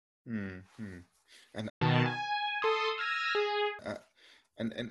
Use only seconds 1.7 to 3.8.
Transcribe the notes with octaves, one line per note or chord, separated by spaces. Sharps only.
B2 D#3 A5
G#5
A4 C6 D#6
E6 F6 G#6 A#6 D#7
G#4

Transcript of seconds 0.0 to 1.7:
mm-hmm. and